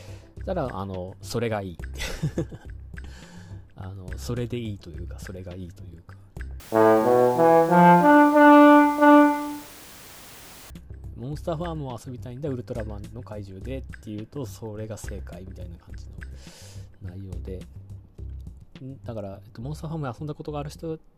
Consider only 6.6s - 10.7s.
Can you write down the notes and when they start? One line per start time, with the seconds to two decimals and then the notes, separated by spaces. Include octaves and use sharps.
6.72 A2
7.04 B2
7.37 E3
7.70 F3
8.02 D4
8.34 D4
9.00 D4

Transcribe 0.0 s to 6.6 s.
ただ、あの、それがいい。あの、それでいいというか、それがいいというか、